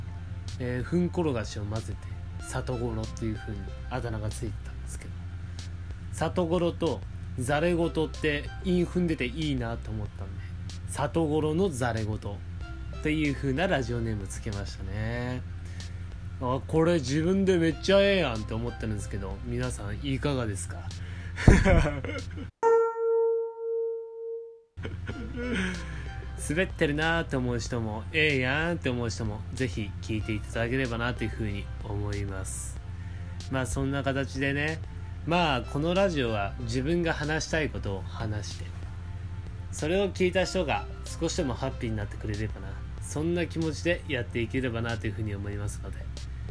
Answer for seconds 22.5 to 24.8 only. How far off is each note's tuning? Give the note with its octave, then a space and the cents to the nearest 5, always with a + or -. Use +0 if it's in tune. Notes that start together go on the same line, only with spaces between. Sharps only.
A#4 -35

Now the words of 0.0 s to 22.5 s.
えー、ふんころがしを混ぜて里頃っていう風にあだ名がついてたんですけど里頃とざれ言って韻踏んでていいなと思ったんで里頃のざれ言っていう風なラジオネームつけましたね。あこれ自分でめっちゃええやんって思ってるんですけど皆さんいかがですか？